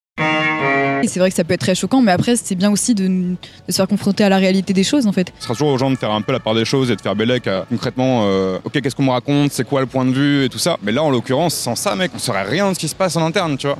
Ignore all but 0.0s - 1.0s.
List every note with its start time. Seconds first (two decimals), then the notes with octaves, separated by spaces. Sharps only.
0.17 D#3
0.59 C#3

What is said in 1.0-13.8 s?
Et c'est vrai que ça peut être très choquant, mais après, c'est bien aussi de, se faire confronter à la réalité des choses, en fait. Ce sera toujours aux gens de faire un peu la part des choses et de faire bellec à, concrètement, euh, ok, qu'est-ce qu'on me raconte, c'est quoi le point de vue et tout ça. Mais là, en l'occurrence, sans ça, mec, on saurait rien de ce qui se passe en interne, tu vois.